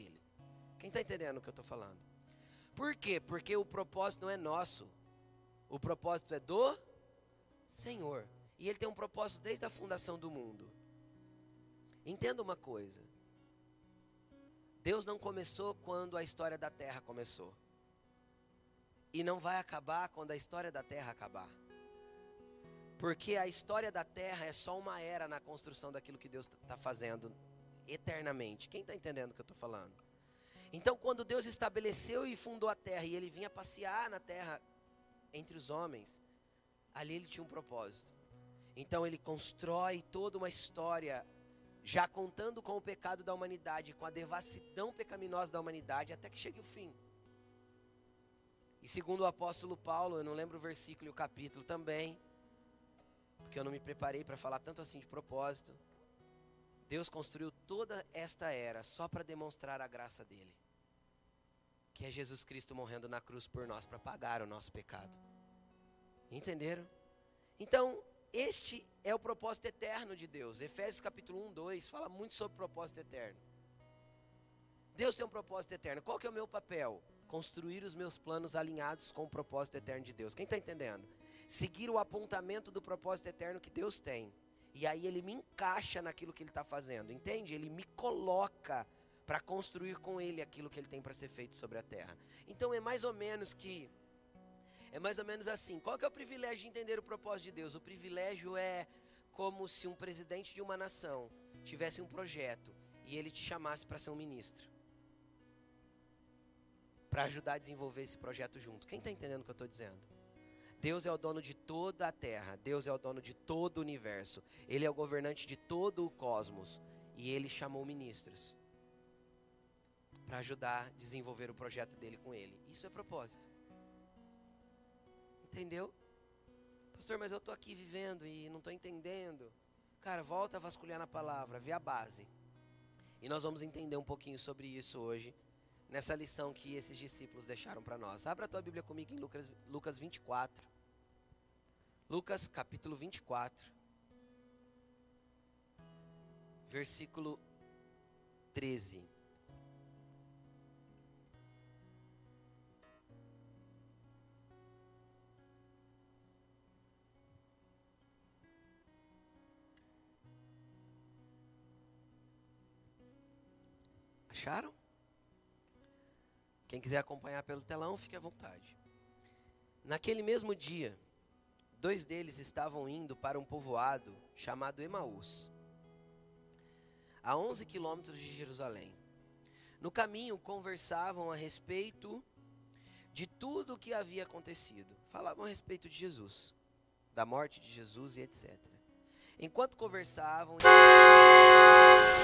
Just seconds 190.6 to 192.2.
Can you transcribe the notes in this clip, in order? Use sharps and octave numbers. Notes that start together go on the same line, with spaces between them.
F#4 G#4 C5 F#6